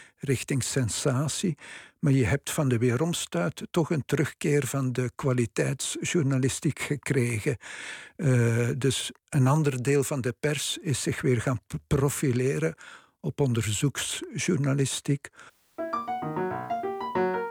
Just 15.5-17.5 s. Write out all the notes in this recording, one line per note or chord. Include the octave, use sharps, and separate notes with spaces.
E4
D6
F#5
D#3
F#3
B1
F5
G4
B5
F#3
A#4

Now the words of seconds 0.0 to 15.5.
richting sensatie. Maar je hebt van de weeromstuit toch een terugkeer van de kwaliteitsjournalistiek gekregen. Uh, dus een ander deel van de pers is zich weer gaan profileren op onderzoeksjournalistiek,